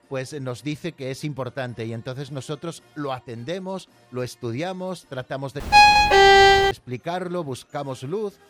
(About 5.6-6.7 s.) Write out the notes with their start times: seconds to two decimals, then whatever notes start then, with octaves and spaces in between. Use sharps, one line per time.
5.73 G#5
6.11 G4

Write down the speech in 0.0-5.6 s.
pues nos dice que es importante y entonces nosotros lo atendemos, lo estudiamos, tratamos de